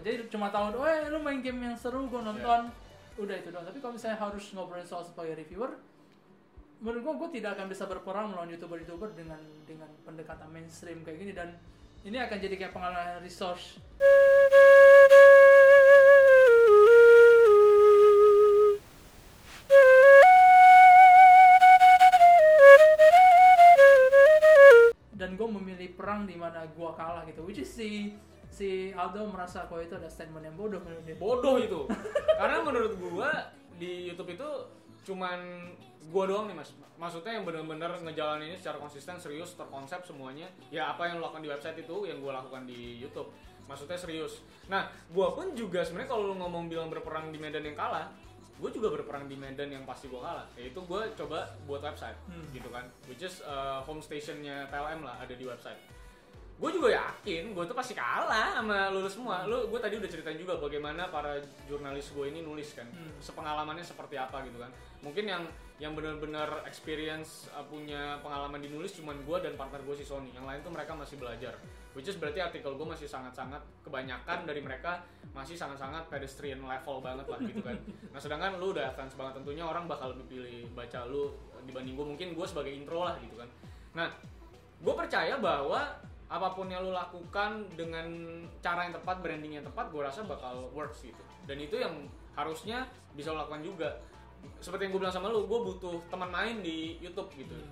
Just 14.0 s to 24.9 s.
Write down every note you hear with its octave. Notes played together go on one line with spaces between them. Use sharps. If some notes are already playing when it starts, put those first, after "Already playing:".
Already playing: C#5
C#5
C#5
C5
A#4
G#4
A#4
G#4
C#5
C5
C#5
F#5
F#5
F#5
F#5
F#5
F5
D#5
C#5
D#5
D#5
F5
F#5
F5
F#5
F5
C#5
C5
C#5
D#5
D#5
C#5
A#4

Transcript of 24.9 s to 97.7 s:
dan gue memilih perang di mana gue kalah gitu which is si si Aldo merasa kalau itu ada statement yang bodoh menurut dia Bodoh itu. Karena menurut gua di YouTube itu cuman gua doang nih mas. Maksudnya yang bener-bener ngejalanin ini secara konsisten, serius, terkonsep semuanya. Ya apa yang lo lakukan di website itu yang gua lakukan di YouTube. Maksudnya serius. Nah, gua pun juga sebenarnya kalau lu ngomong bilang berperang di medan yang kalah, gue juga berperang di medan yang pasti gue kalah. Yaitu gue coba buat website Hmm. gitu kan. Which is uh, home stationnya TLM lah ada di website gue juga yakin gue tuh pasti kalah sama lu semua. Lu gue tadi udah ceritain juga bagaimana para jurnalis gue ini nulis kan. Hmm. sepengalamannya seperti apa gitu kan. Mungkin yang yang benar-benar experience uh, punya pengalaman di nulis cuman gue dan partner gue si Sony. Yang lain tuh mereka masih belajar. Which is berarti artikel gue masih sangat-sangat kebanyakan dari mereka masih sangat-sangat pedestrian level banget lah gitu kan. Nah sedangkan lu udah advance banget tentunya orang bakal lebih pilih baca lu dibanding gue mungkin gue sebagai intro lah gitu kan. Nah gue percaya bahwa apa pun yang lu lakukan dengan cara yang tepat, branding yang tepat, gue rasa bakal works gitu. Dan itu yang harusnya bisa lo lakukan juga. Seperti yang gue bilang sama lu, gue butuh teman main di YouTube gitu.